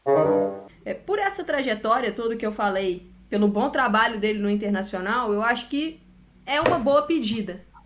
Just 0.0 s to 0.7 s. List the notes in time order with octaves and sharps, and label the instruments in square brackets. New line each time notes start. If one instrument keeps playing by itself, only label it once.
[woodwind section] C#3
D#3
G2